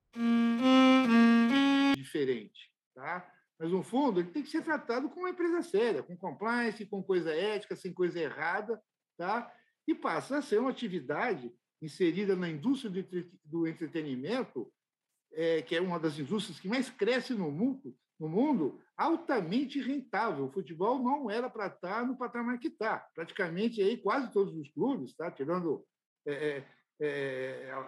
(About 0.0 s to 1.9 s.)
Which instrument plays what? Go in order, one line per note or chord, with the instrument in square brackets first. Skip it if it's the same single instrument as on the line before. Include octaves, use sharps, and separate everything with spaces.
[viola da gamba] A#3
C4
A#3
C#4